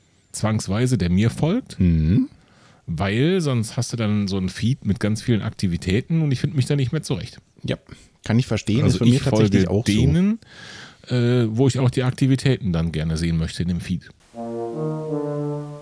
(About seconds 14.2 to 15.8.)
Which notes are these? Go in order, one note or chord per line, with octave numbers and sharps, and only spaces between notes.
A#2
D#3
D3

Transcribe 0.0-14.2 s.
zwangsweise, der mir folgt, Mhm. weil sonst hast du dann so ein Feed mit ganz vielen Aktivitäten und ich finde mich da nicht mehr zurecht. ja, kann ich verstehen. Also ist mir ich tatsächlich folge auch so. denen, äh, wo ich auch die Aktivitäten dann gerne sehen möchte in dem Feed.